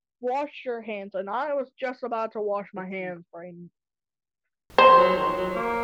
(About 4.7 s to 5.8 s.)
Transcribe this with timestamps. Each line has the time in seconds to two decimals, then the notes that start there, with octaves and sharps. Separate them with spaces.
4.78 F3 C5
4.97 F#3
5.17 D#3
5.27 F3
5.37 F#3
5.56 A#3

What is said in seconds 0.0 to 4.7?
Wash your hands. And I was just about to wash my hands, Braden.